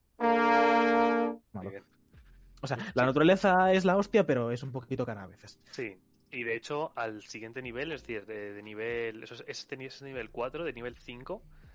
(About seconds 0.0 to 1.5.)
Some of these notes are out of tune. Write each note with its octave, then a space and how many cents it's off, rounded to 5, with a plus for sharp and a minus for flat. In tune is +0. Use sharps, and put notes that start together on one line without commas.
A#3 +0 D4 +0 A4 -25